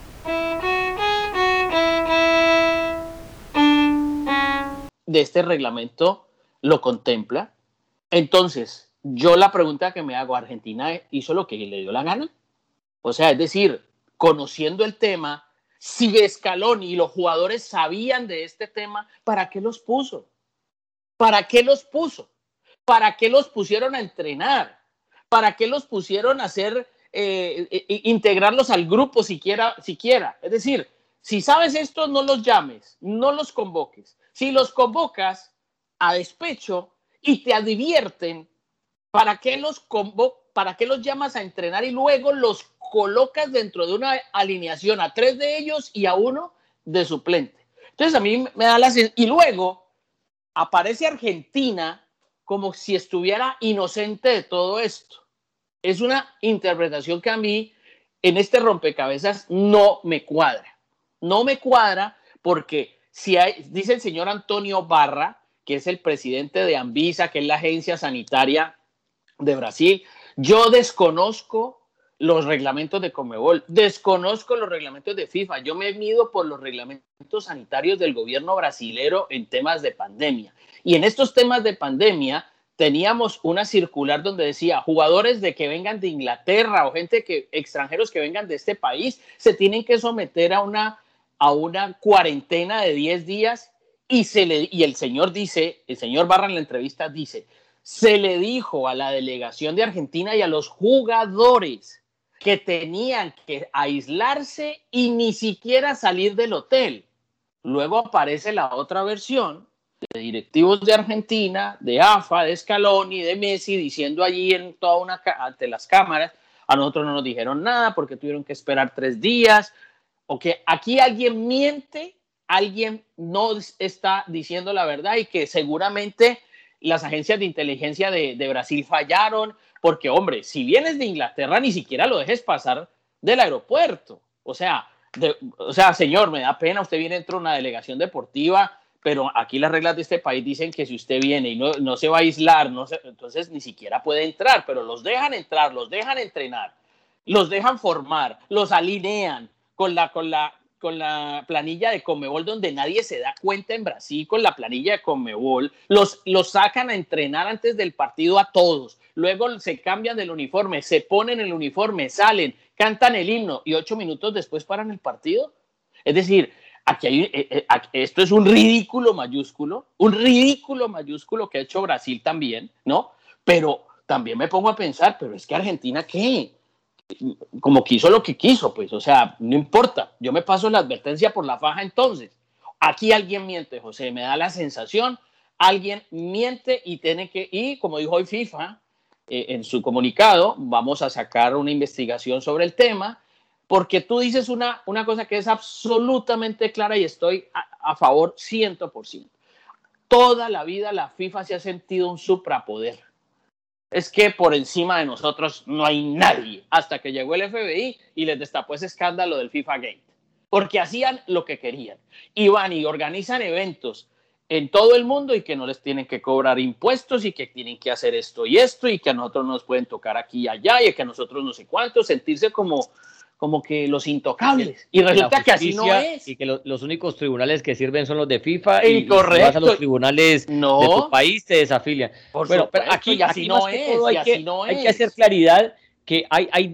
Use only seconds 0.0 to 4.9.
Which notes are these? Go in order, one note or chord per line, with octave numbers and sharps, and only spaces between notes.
E4
F#4
G#4
F#4
E4
E4
D4
C#4